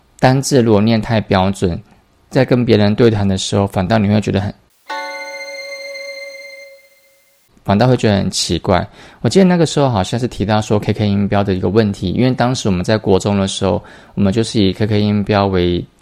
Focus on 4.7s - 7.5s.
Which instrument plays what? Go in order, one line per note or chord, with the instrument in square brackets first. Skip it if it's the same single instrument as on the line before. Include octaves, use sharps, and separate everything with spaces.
[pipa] D4 F#4 A5 [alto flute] C#5 [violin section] C7